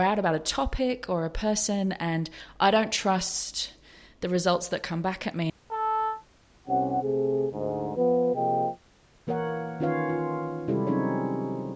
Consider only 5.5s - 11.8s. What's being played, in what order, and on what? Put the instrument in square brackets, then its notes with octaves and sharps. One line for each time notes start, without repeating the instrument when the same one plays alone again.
[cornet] A4
[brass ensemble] C2 C3 C#4 F#5
C3 A3 C4 G#4
D2 G#2
F3 B3 B4
C3 F3 A#3 G#4 D#5 G5
[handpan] E3 A#3 A#4 C#5 F#5
D#3 C#4 F4 B4 C#5 F5
F4
C3 G3 G#3 E4 G4 A4
F#3 C4 C#4 D#4 G#4 C#5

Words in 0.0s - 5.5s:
out about a topic or a person, and I don't trust the results that come back at me.